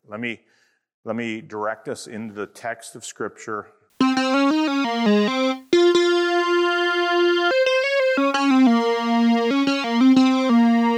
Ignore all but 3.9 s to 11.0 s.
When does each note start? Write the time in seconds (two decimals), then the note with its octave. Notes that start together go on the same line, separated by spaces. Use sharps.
4.00 C4
4.17 C4
4.34 C#4
4.51 D#4
4.67 C#4
4.84 A#3
5.06 G#3
5.28 C4
5.73 F4
5.95 F4
7.51 C5
7.66 C5
7.84 C#5
8.00 C5
8.17 C#4
8.34 C#4
8.51 C4
8.67 A#3
9.51 C#4
9.67 C#4
9.84 A#3
10.01 C4
10.16 C4
10.49 A#3